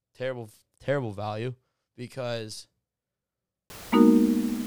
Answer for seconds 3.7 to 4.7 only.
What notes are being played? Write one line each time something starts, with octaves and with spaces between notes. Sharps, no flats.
G#3 A#3 B3 D#4 F#4 A#4